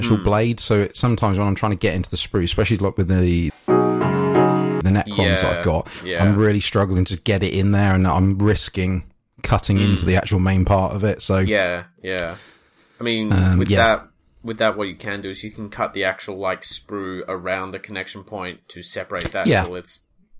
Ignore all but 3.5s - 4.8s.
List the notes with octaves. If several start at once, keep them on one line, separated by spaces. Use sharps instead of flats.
B2 F#3 D#4 G#4
F#2 C#3 G#3
C#3 F#3 D#4 G#4